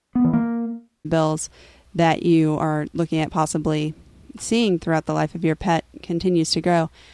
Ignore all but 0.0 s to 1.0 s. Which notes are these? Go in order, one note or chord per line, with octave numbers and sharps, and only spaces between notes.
B3
E3
A#3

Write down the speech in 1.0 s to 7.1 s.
bills that you are looking at possibly seeing throughout the life of your pet continues to grow,